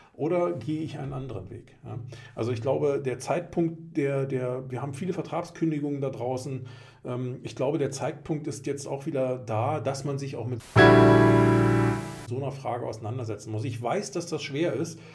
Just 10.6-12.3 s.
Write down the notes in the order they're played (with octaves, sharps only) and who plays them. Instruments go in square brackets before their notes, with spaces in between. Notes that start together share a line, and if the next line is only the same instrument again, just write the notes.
[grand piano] A#1 D3 G3 E4 F#4 G#6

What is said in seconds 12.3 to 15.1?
so einer Frage auseinandersetzen muss. Ich weiß, dass das schwer ist,